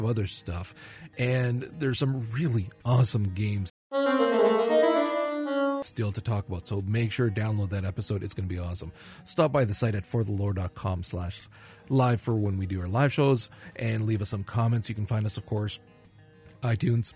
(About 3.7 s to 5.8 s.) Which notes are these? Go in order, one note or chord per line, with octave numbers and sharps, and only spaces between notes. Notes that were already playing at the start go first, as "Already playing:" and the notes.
C#4
C4
A#3
A3
G#3
A3
A#3
D#4
E4
D4
C#4